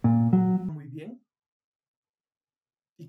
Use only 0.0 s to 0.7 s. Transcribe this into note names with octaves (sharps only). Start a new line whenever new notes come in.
A#2
F#3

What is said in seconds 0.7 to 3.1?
muy bien y